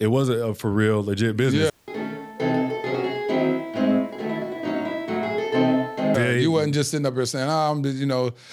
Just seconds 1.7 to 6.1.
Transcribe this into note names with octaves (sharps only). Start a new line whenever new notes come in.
G#4
D#3 A3 C#4 A4
C3 E3 C4 D#4 A4
A4
A4
C3 F#3 C#4 G#4
F#4
G#4
D#3 F#3 C4 D#4 E4
A2 G#3 C4 D#4
G#4
D#3 F#3 A3 D#4 F#4
E4
F#4
E4
A2 F#3 C#4 D#4
E4
A2 F#3 A3 F#4
G#4
A4
C3 E3 C4 D#4 A4
D#3 G#3 C4 D#4